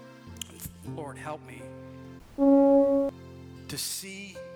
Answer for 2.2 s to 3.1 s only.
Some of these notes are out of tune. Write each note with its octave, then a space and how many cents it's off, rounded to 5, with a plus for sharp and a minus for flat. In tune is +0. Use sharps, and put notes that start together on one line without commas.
C#4 +0